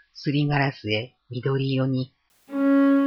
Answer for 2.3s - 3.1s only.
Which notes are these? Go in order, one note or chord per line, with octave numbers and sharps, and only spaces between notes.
C#4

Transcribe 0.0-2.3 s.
すりガラスへ緑色に